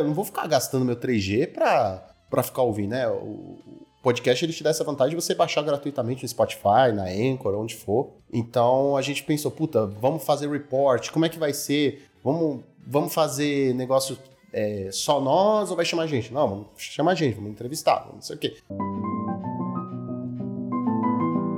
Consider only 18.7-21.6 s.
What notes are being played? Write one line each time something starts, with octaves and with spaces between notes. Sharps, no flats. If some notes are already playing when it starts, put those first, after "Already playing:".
Already playing: G2
G3 B5
A2
C6
A2
F#3 G5
B2 A5
F#3 C6
F#3 D#6
B2
B2
B2
G3
B2
B3 C6
A2 A5
B3 B5
E3 C6
G3